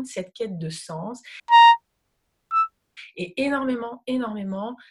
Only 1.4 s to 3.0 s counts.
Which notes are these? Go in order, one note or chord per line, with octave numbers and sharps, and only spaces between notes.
A#5
E6